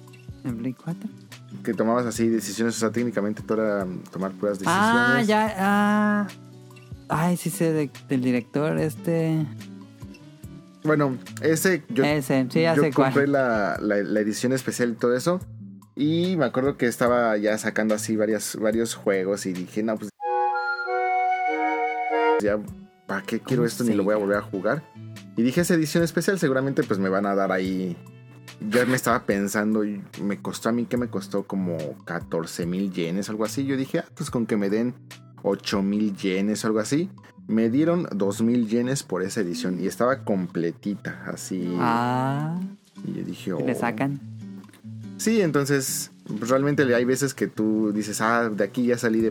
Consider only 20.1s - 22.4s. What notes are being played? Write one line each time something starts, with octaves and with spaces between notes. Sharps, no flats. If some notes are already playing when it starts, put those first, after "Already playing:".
F#4 B4 G#5
F6
F#4 B4 F#5
D#4 A#4 C#5
D#4 A#4 C#5 F5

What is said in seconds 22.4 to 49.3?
ya, ¿para qué quiero ¿Cómo esto? Ni lo voy a volver a jugar. Y dije, esa edición especial seguramente pues me van a dar ahí... Yo me estaba pensando, y me costó a mí que me costó como 14 mil yenes, algo así. Yo dije, ah, pues con que me den 8 mil yenes o algo así. Me dieron 2 mil yenes por esa edición y estaba completita, así. Ah, Y yo dije, y le "Oh". sacan. Sí, entonces pues, realmente hay veces que tú dices, ah, de aquí ya salí de